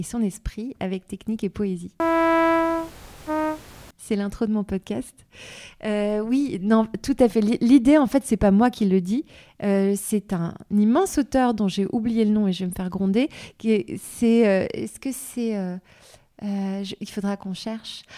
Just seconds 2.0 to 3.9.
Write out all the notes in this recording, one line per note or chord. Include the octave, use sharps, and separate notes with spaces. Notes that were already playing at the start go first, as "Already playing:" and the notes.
Already playing: E4
D#4